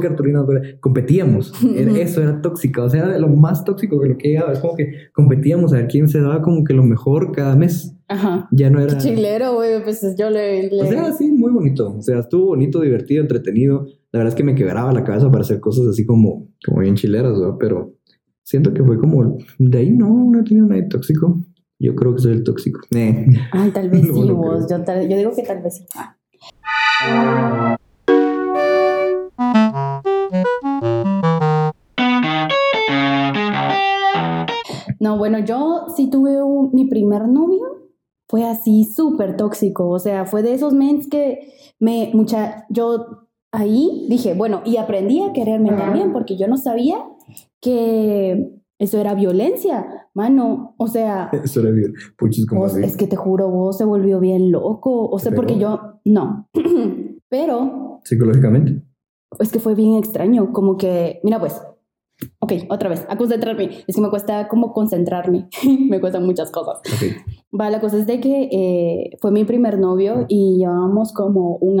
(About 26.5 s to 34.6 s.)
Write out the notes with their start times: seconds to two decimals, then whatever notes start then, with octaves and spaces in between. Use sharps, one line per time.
26.63 A5 D#6 F#6 A#6 B6 D7
27.00 C3 A#3
27.46 A#2 E5
28.08 D4 F#4 A#4
28.56 D5
29.39 B3
29.54 A3
29.72 C#3
30.06 G4
30.32 F#3
30.44 B4
30.64 C#4
30.81 A#2
31.04 G3
31.23 E3
31.40 D#3
31.99 B3
32.24 D#3
32.51 C#5
32.74 A4
32.89 C#3
33.35 G#3
33.53 C#2
33.70 G4
34.14 E2
34.49 A#4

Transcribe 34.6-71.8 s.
No, bueno, yo sí tuve un- mi primer novio. Fue así súper tóxico. O sea, fue de esos mens que me. Mucha. Yo ahí dije, bueno, y aprendí a quererme también, porque yo no sabía que eso era violencia. Mano, o sea. Eso era. Puchis como Vos, así. es que te juro, vos se volvió bien loco. O sea, ¿Te porque yo. No. Pero Psicológicamente. es que fue bien extraño, como que, mira pues, ok, otra vez, a concentrarme, es que me cuesta como concentrarme, me cuestan muchas cosas. Ok. Va, la cosa es de que eh, fue mi primer novio y llevábamos como un